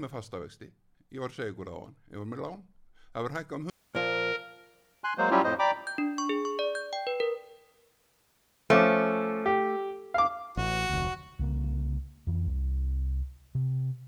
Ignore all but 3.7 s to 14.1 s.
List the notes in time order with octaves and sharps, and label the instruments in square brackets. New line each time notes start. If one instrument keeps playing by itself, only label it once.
[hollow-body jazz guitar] A#2 F3 [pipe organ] A#4
[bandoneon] G#5 C6 F#6
F#3 G#3 A#3 C5
F#3 G3 C#4 E4 F4 G4
F2 A2 C5 D#5
D5 G5 A#5 B5 D6
[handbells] G6
D4
C#6
G#4
C#6
D5
G6
G5
B4
A#4
[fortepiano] F3 C#4 D6 [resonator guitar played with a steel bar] A3
[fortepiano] G4
F5 D6
[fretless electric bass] A1 [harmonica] F#4
[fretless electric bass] F1 D2
[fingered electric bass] C2 C#3 A#3
F2 E3
C2
C3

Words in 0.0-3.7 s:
með fasta vexti, ég var að ykkur á hann ég var með lán. Það verður hækka um